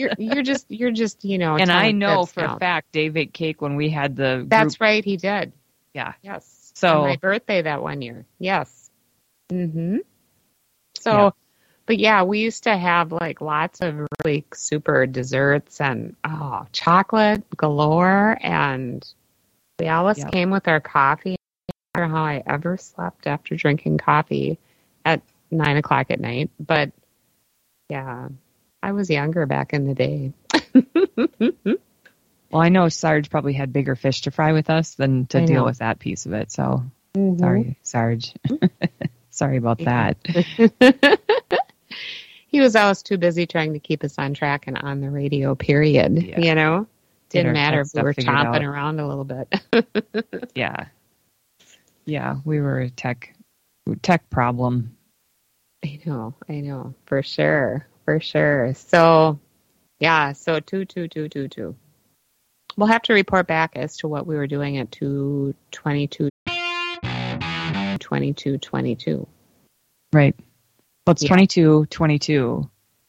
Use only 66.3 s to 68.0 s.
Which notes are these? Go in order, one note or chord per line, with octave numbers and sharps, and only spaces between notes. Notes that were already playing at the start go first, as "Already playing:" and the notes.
F4
B1
E3 G#4
G2